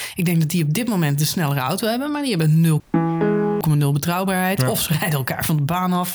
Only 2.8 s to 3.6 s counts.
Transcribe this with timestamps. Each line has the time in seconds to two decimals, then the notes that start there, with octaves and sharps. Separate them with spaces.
2.94 E3
3.21 G#3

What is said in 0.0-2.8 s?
Ik denk dat die op dit moment de snellere auto hebben. Maar die hebben